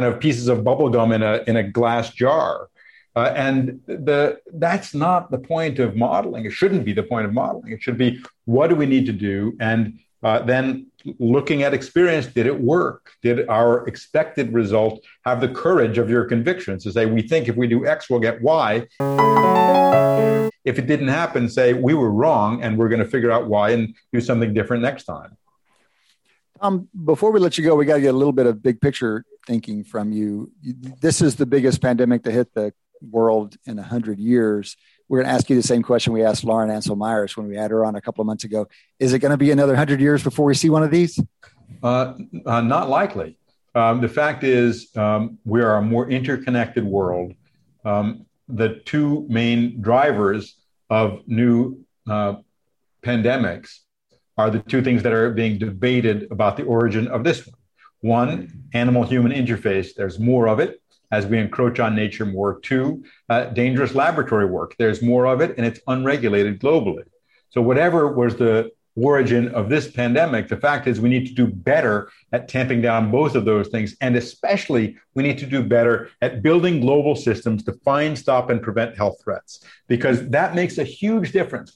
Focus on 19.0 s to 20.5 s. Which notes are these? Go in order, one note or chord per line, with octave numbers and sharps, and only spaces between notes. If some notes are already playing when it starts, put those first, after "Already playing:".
Already playing: C#3
A3 B5
B5
F#3
A5
C#4
G#5
C#3 E5
A3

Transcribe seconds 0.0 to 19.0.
of pieces of bubblegum in a in a glass jar. Uh, and the that's not the point of modeling. It shouldn't be the point of modeling. It should be what do we need to do, and uh, then looking at experience, did it work? Did our expected result have the courage of your convictions to say, we think if we do X, we'll get Y?